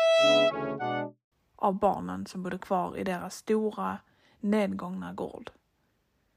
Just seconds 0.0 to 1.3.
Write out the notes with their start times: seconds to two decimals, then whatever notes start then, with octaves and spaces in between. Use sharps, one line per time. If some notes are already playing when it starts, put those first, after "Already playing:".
Already playing: E5
0.20 C#3 G#3 B3 D4
0.50 D2 C#3 E3 A3 C#4
0.79 B2 G#3 D4 F#5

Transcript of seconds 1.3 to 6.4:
av barnen som bodde kvar i deras stora nedgångna gård.